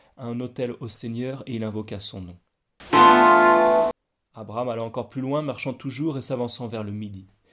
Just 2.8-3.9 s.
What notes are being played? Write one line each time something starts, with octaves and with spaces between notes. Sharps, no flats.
E3 A3 B3 D4 F4 A4 C6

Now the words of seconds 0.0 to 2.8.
un autel au Seigneur et il invoqua son nom.